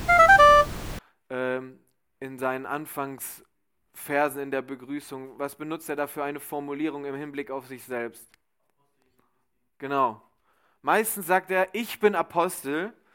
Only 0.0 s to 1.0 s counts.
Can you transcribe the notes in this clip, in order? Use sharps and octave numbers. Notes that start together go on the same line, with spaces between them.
F5
E5
G5
D5